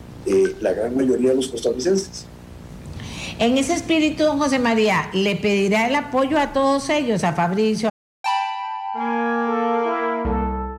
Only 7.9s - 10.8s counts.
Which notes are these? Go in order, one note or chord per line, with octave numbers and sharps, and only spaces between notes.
G5 A5 B5
A#3 G#5
A4
E4
C2 A4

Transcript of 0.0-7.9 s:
eh, la gran mayoría de los costarricenses. En ese espíritu, don José María, ¿le pedirá el apoyo a todos ellos, a Fabricio,